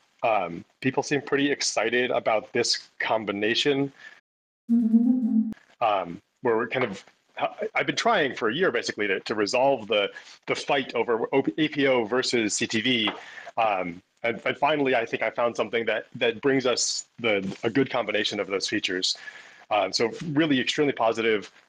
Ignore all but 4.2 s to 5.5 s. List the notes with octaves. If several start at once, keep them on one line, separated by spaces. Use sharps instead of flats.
A#3
A3
A#3
C4
A3